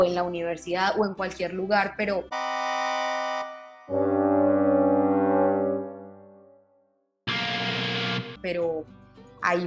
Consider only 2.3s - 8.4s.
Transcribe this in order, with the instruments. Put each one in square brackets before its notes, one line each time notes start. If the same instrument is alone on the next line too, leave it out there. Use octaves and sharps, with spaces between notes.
[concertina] C4 D#5 F#5 A#5 B5 D6
[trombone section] G2 C#4
[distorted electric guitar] B1 A#3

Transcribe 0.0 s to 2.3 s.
en la universidad o en cualquier lugar, pero,